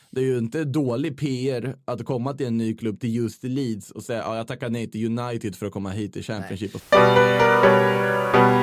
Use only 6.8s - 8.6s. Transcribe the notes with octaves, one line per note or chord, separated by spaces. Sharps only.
B2 G3 B3 D5
B4
A#4
B2 G3 B3 C#5
B2 G3 B3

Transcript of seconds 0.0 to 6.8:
Det är ju inte dålig PR att komma till en ny klubb, till just Leeds och säga ja, jag tackar nej till United för att komma hit till Championship och